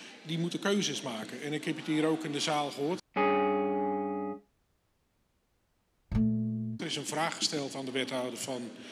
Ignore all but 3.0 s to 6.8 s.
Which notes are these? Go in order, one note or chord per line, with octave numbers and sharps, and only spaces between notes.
G2 C#4 G#4
A#2 A3